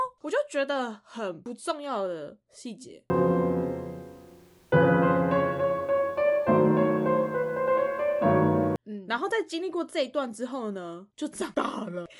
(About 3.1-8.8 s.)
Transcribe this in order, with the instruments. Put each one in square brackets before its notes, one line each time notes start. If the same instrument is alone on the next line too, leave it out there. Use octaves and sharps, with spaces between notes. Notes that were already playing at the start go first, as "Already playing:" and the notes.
Already playing: [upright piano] F2 C#3 F#3 B3 [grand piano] C5
[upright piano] F2 C#3 F3 [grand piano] B4
[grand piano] C5
C#5
C#5
C#5
D5
[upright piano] D#3 F#3 A3 [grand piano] C5
[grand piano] C#5
C5
B4
C5
C5
C#5
D5
[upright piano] G2 D#3 F#3 A3 [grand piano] C#5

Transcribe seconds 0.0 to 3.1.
我就觉得很不重要的细节。